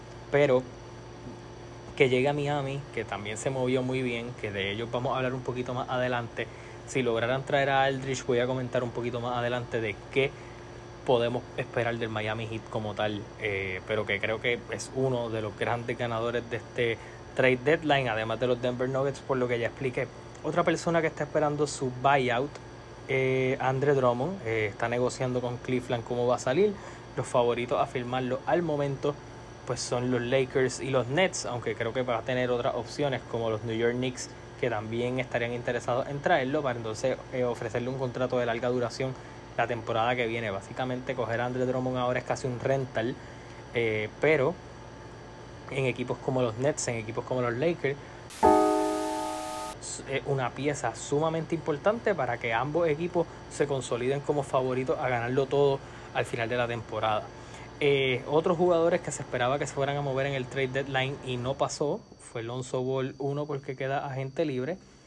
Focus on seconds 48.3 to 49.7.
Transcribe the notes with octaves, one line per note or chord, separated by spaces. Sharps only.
D#4 F#4 G#4 F#5 G#5 A5